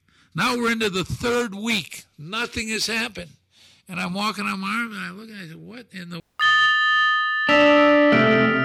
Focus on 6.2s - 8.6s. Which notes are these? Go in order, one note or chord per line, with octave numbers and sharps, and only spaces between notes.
D#6 A6 G7
D4 E6 B6 F7
C3 A3 F6 D7